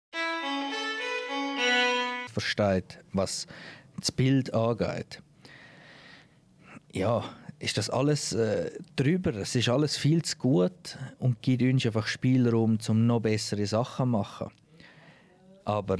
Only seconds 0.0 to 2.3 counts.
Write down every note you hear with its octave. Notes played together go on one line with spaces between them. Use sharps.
E4
C#4
A4
B4
C#4
B3